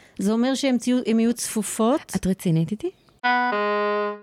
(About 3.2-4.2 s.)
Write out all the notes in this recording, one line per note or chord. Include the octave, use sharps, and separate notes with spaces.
B3
G#3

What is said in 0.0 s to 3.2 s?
זה אומר שהן יהיו צפופות. את רצינית איתי?